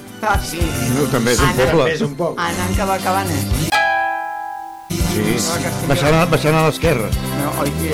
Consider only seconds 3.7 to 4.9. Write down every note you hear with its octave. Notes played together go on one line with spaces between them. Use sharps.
E4 G5 G#5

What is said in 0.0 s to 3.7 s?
Ah, sí. No, també és un Anant- poble. També és un poble. Anant cap a Cabanes.